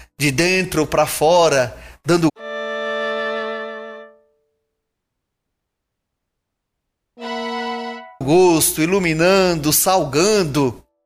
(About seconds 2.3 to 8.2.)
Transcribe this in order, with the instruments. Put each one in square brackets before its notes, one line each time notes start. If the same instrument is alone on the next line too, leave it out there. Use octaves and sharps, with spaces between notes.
[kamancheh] A3 D5
[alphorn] A#3 [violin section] E5 F#5 B5